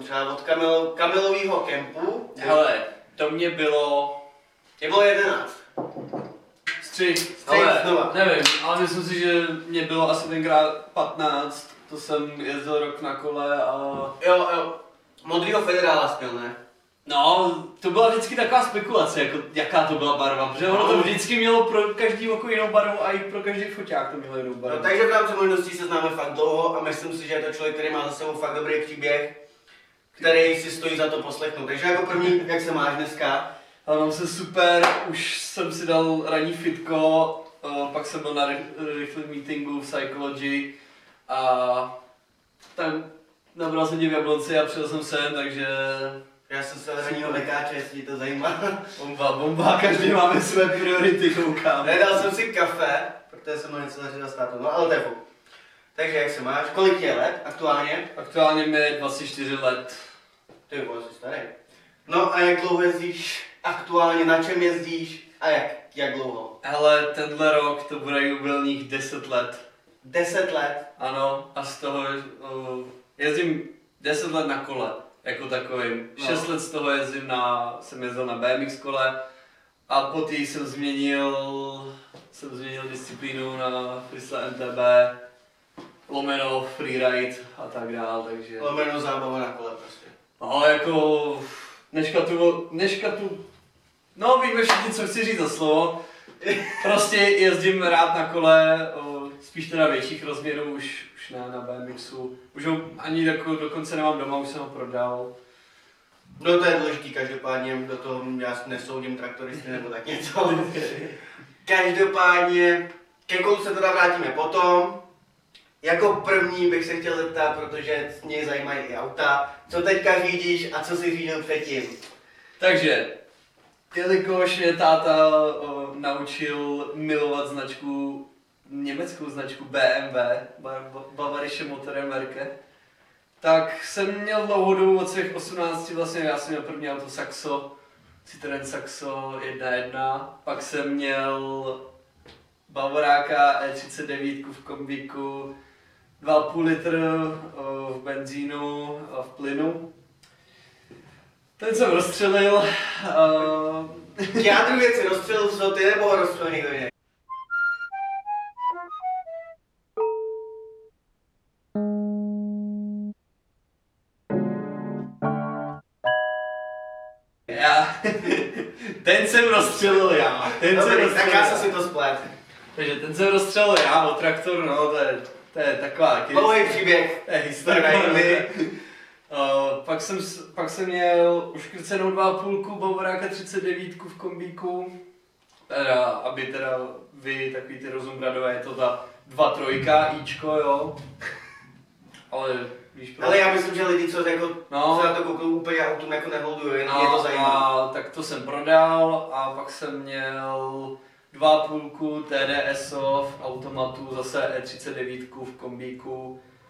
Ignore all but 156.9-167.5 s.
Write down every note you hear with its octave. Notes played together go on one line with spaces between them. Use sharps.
C6
F6
G5
G#5
B5
F4
D#6
F#5
E5
A4 A#5
G#3
B2 D3 F3 F#3 G#3
D3 A3 E5 G5 C#6 F6
D#5 F#5 B5 G#6 F#7